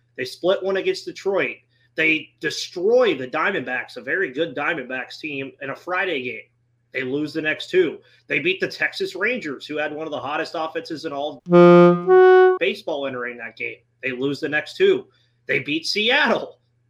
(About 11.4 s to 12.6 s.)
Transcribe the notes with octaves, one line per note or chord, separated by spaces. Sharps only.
F3
F#4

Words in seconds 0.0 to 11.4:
They split one against Detroit. They destroy the Diamondbacks, a very good Diamondbacks team, in a Friday game. They lose the next two. They beat the Texas Rangers, who had one of the hottest offenses in all of